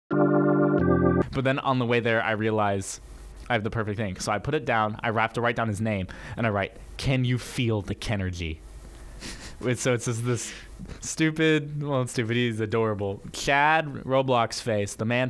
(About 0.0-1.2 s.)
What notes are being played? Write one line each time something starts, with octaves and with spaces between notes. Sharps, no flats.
D3 G3 D4 F4
F2 C3 F3 D4 G4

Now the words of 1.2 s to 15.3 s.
But then on the way there, I realize I have the perfect thing. So I put it down. I have to write down his name, and I write, "Can you feel the Kenergy?" So it's just this stupid, well, it's stupid. He's adorable. Chad Roblox face, the man